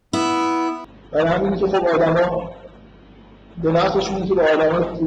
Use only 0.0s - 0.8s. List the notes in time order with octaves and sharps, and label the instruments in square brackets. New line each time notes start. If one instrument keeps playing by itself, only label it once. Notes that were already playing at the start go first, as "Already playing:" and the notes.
[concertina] B3 [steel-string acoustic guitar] E4